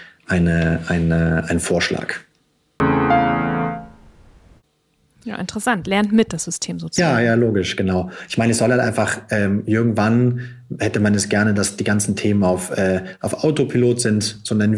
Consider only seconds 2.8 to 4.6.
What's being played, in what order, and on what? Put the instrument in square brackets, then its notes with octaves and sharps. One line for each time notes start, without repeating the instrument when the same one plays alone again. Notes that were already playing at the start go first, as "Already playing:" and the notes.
Already playing: [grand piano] E2 C#3 A3 C4
F5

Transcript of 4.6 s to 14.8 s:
Ja, interessant. Lernt mit das System sozusagen. Ja, ja, logisch, genau. Ich meine, es soll halt einfach ähm, irgendwann hätte man es gerne, dass die ganzen Themen auf, äh, auf Autopilot sind, so nennen